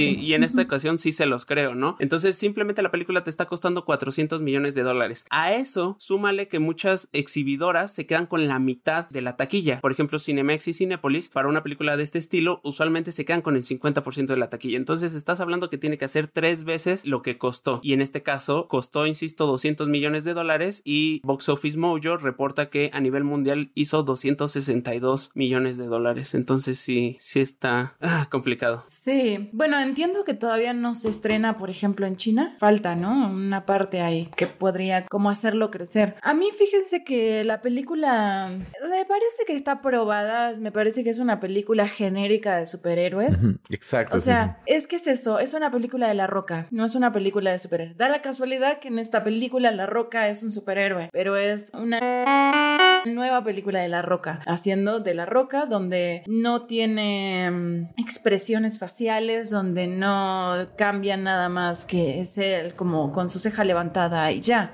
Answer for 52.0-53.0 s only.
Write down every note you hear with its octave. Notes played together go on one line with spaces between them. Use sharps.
B3
C#4
D4
F#4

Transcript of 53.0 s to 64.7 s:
nueva película de La Roca, haciendo de La Roca donde no tiene mm, expresiones faciales, donde no cambia nada más que es él como con su ceja levantada y ya,